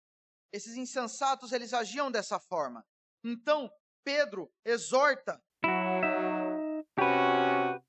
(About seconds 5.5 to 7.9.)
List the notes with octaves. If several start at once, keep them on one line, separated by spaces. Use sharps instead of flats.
F#3 E4 F#4
D#4 E5
C3 C#4 F#4 G4 B4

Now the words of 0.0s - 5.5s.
Esses insensatos, eles agiam dessa forma. Então, Pedro exorta